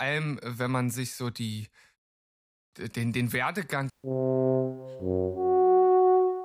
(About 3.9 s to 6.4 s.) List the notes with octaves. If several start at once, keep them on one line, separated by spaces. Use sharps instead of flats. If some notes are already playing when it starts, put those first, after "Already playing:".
C3
F#2
F#4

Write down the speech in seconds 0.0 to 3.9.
allem, wenn man sich so die, den, den Werdegang